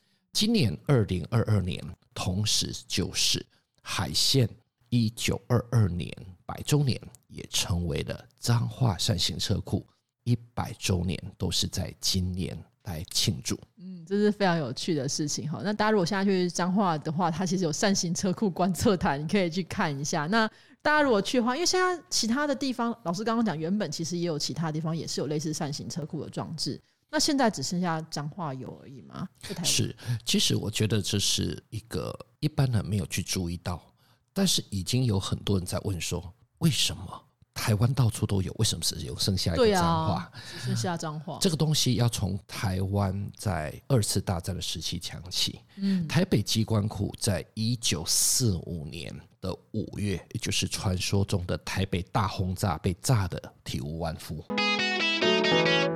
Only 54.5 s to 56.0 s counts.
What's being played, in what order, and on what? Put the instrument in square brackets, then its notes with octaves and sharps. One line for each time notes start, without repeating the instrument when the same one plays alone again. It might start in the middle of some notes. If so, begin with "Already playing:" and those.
Already playing: [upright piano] G#3 B3
[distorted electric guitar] G#4
F#4
E4
[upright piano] F#3 A3 [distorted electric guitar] D#4
[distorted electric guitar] D#4
[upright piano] E3
[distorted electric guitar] C#4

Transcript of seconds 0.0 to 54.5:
今年二零二二年，同时就是海线一九二二年百周年。也成为了彰化善行车库一百周年，都是在今年来庆祝。嗯，这是非常有趣的事情哈。那大家如果现在去彰化的话，它其实有扇形车库观测台，你可以去看一下。那大家如果去的话，因为现在其他的地方，老师刚刚讲，原本其实也有其他地方也是有类似扇形车库的装置。那现在只剩下彰化有而已吗？是，其实我觉得这是一个一般人没有去注意到，但是已经有很多人在问说，为什么？台湾到处都有，为什么只有剩下一个对彰化啊？，只剩下脏话。这个东西要从台湾在二次大战的时期讲起。嗯，台北机关库在一九四五年的五月，也就是传说中的台北大轰炸被炸得体无完肤。